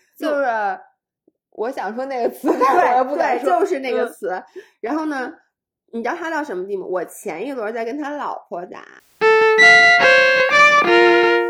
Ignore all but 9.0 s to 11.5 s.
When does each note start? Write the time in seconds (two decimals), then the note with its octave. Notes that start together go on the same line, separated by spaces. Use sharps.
9.22 A4
9.58 F5 B6
10.00 C5 C#5
10.52 D5 D6
10.85 F4 A#4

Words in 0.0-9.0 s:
就是我想说那个词，对但我不敢对，说，就是那个嗯词。然后呢，你知道他到什么地步？我前一轮在跟他老婆打，